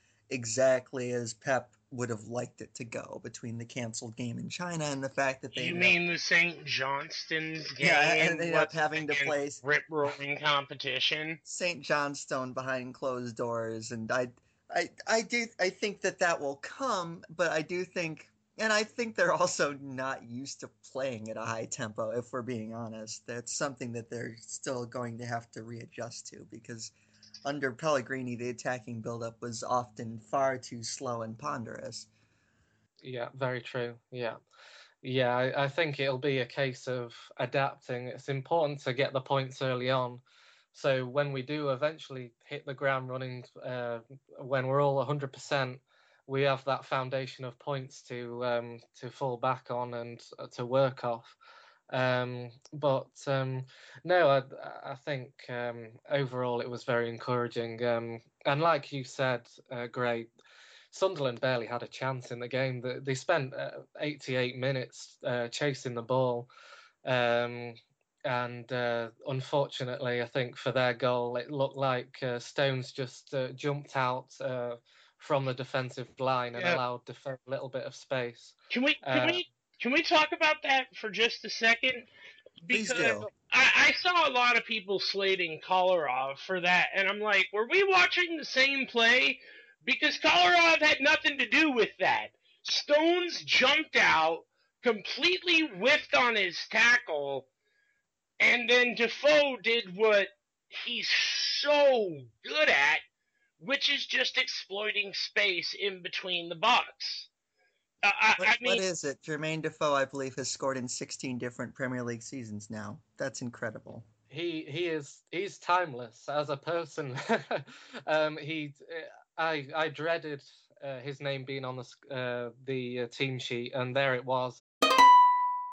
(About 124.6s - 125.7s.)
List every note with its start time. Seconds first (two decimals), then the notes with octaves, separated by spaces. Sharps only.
124.82 D#5
124.90 C5
124.98 B5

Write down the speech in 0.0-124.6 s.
exactly as Pep would have liked it to go between the canceled game in China and the fact that they you mean the St. Johnstone's game? Yeah, and they ended up having to play rip roaring competition. St. Johnstone behind closed doors, and I, I, I do I think that that will come, but I do think and I think they're also not used to playing at a high tempo. If we're being honest, that's something that they're still going to have to readjust to because under Pellegrini, the attacking buildup was often far too slow and ponderous. Yeah, very true. Yeah. Yeah, I, I, think it'll be a case of adapting. It's important to get the points early on. So when we do eventually hit the ground running, uh, when we're all 100%, we have that foundation of points to um, to fall back on and uh, to work off. Um, but um, no, I, I think um, overall it was very encouraging. Um, and like you said, uh, Sunderland barely had a chance in the game. They, they spent uh, 88 minutes uh, chasing the ball. Um, and uh, unfortunately, I think for their goal, it looked like uh, Stones just uh, jumped out uh, from the defensive line and yeah. allowed a little bit of space. Can we can uh, we can we talk about that for just a second? Because I, I, saw a lot of people slating Kolarov for that, and I'm like, were we watching the same play? Because Kolarov had nothing to do with that. Stones jumped out, completely whiffed on his tackle, and then Defoe did what he's so good at, which is just exploiting space in between the box. Uh, I, what, I mean, what is it? Jermaine Defoe, I believe, has scored in 16 different Premier League seasons now. That's incredible. He he is he's timeless as a person. um, he I I dreaded uh, his name being on the uh, the uh, team sheet, and there it was,